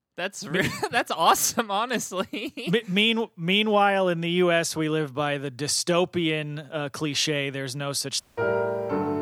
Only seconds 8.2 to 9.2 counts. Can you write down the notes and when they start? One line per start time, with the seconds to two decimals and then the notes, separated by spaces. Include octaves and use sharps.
8.37 A2 G3 A#4
8.89 G2 D3 F#3 A3 A4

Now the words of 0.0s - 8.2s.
that's that's awesome, honestly. mean, meanwhile, in the U.S., we live by the dystopian uh, cliche: "There's no such